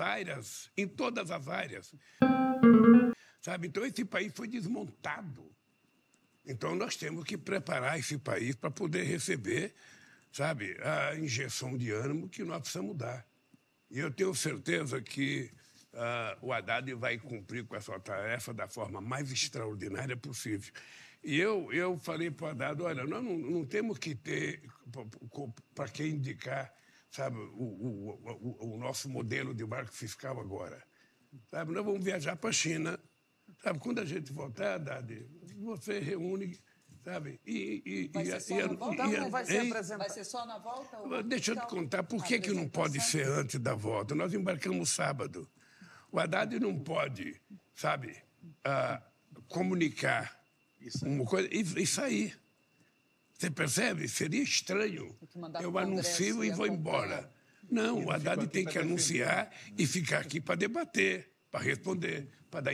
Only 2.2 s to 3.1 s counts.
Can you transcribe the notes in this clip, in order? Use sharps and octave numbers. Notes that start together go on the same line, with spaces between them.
C4
A#3
A3
A#3
B3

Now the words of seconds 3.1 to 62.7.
Sabe? Então, esse país foi desmontado. Então, nós temos que preparar esse país para poder receber, sabe, a injeção de ânimo que nós precisamos dar. E eu tenho certeza que uh, o Haddad vai cumprir com essa tarefa da forma mais extraordinária possível. E eu, eu falei para o Haddad, olha, nós não, não temos que ter para quem indicar sabe, o, o, o, o, nosso modelo de marco fiscal agora. Sabe, nós vamos viajar para a China. Sabe, quando a gente voltar, Haddad, você reúne sabe? E, e, vai ser só na volta? não vai ser apresentado? Vai ser só na volta? Deixa eu te contar, por que, que não pode ser antes da volta? Nós embarcamos sábado. O Haddad não pode, sabe, uh, comunicar uma coisa e, e sair. Você percebe? Seria estranho. Eu anuncio e vou embora. Não, o Haddad tem que anunciar e ficar aqui para debater, para responder, para dar